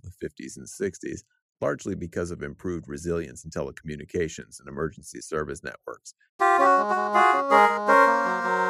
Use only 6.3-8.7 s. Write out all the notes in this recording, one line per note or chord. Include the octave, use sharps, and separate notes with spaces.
F4 G4
C#4 G4
F#4
G#3
F#4
G#3
F4 F#4 G#4
C#4
G#3 G#4 A#4
G#3
C#4 A#4 C5
A#3
F#3
F#3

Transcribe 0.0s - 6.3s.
the 50s and 60s, largely because of improved resilience in telecommunications and emergency service networks,